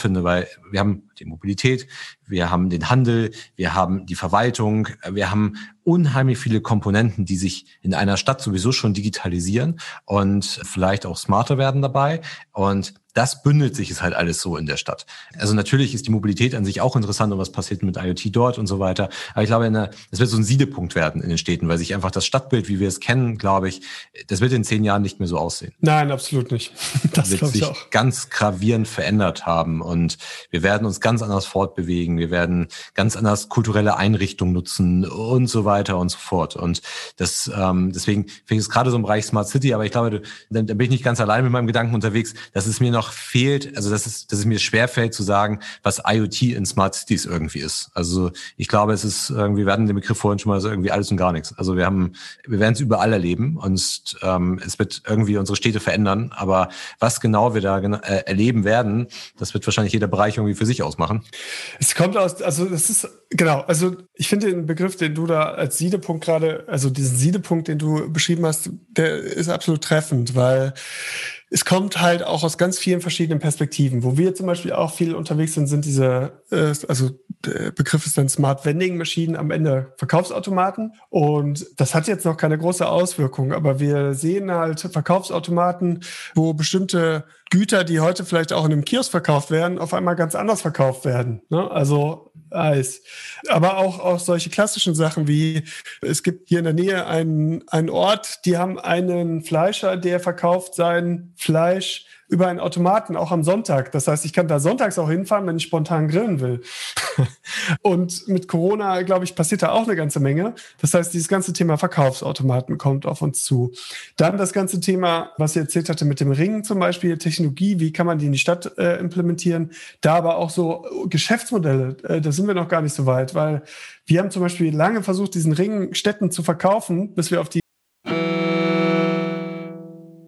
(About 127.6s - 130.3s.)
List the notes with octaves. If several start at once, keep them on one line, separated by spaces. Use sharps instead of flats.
E3 F#3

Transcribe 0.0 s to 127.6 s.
finde, weil wir haben die Mobilität, wir haben den Handel, wir haben die Verwaltung, wir haben unheimlich viele Komponenten, die sich in einer Stadt sowieso schon digitalisieren und vielleicht auch smarter werden dabei. Und das bündelt sich es halt alles so in der Stadt. Also natürlich ist die Mobilität an sich auch interessant und was passiert mit IoT dort und so weiter. Aber ich glaube, es wird so ein Siedepunkt werden in den Städten, weil sich einfach das Stadtbild, wie wir es kennen, glaube ich, das wird in zehn Jahren nicht mehr so aussehen. Nein, absolut nicht. Das wird sich auch. ganz gravierend verändert haben und wir werden uns ganz anders fortbewegen. Wir werden ganz anders kulturelle Einrichtungen nutzen und so weiter und so fort. Und das, ähm, deswegen finde ich es gerade so im Bereich Smart City, aber ich glaube, da, da bin ich nicht ganz allein mit meinem Gedanken unterwegs, dass es mir noch fehlt, also dass es, dass es mir schwerfällt zu sagen, was IoT in Smart Cities irgendwie ist. Also ich glaube, es ist irgendwie, wir hatten den Begriff vorhin schon mal so irgendwie alles und gar nichts. Also wir haben, wir werden es überall erleben und ähm, es wird irgendwie unsere Städte verändern. Aber was genau wir da äh, erleben werden, das wird wahrscheinlich jeder Bereich irgendwie für sich ausmachen. Es kommt aus, also das ist genau, also ich finde den Begriff, den du da als Siedepunkt gerade, also diesen Siedepunkt, den du beschrieben hast, der ist absolut treffend, weil es kommt halt auch aus ganz vielen verschiedenen Perspektiven. Wo wir zum Beispiel auch viel unterwegs sind, sind diese, äh, also der Begriff ist dann Smart Vending Maschinen, am Ende Verkaufsautomaten. Und das hat jetzt noch keine große Auswirkung, aber wir sehen halt Verkaufsautomaten, wo bestimmte Güter, die heute vielleicht auch in einem Kiosk verkauft werden, auf einmal ganz anders verkauft werden. Ne? Also Eis. Aber auch, auch solche klassischen Sachen wie, es gibt hier in der Nähe einen, einen Ort, die haben einen Fleischer, der verkauft sein Fleisch über einen Automaten, auch am Sonntag. Das heißt, ich kann da sonntags auch hinfahren, wenn ich spontan grillen will. und mit Corona, glaube ich, passiert da auch eine ganze Menge. Das heißt, dieses ganze Thema Verkaufsautomaten kommt auf uns zu. Dann das ganze Thema, was ihr erzählt hatte mit dem Ring zum Beispiel, Technologie, wie kann man die in die Stadt äh, implementieren? Da aber auch so Geschäftsmodelle, äh, da sind wir noch gar nicht so weit, weil wir haben zum Beispiel lange versucht, diesen Ring Städten zu verkaufen, bis wir auf die